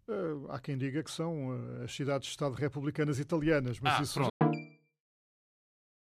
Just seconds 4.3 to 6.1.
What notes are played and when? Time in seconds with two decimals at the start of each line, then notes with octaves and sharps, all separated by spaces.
4.41 D3 D#3 A#3 E4
4.53 D7